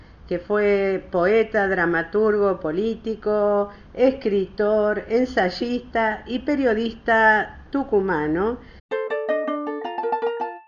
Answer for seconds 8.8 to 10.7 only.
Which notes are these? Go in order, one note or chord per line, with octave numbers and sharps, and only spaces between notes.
A4 C5
A4 D5
D4 D#5
D4
A4
F4 A#5
A5
A#4
A5
A#4 A#5
F4 A5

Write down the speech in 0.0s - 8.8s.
que fue poeta, dramaturgo, político, escritor, ensayista y periodista tucumano,